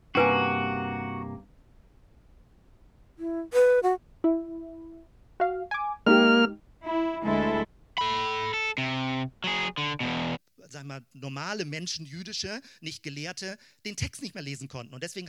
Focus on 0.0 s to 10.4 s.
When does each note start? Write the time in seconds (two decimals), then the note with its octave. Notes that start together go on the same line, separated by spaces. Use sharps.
0.15 G2 C3 A#3 C#4 F#4 B4 G#5
3.19 E4
3.53 B4
3.83 F#4
4.24 E4
5.40 F#4 F5
5.71 G#5 D6
6.06 G#3 A#3 D#4 G4 F6
6.85 E4
7.25 D2 G#3 E4 A4
7.98 A4 B5
8.54 A4
8.78 C3
9.44 F#3 G#4
9.78 D3
10.00 E2 B2